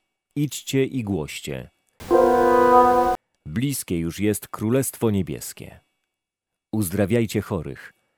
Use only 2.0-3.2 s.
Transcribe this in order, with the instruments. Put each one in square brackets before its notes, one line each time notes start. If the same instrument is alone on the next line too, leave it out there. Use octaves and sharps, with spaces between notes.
[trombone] B3 [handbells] F4 A#4 C5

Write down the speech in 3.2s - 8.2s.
Bliskie już jest Królestwo Niebieskie. Uzdrawiajcie chorych,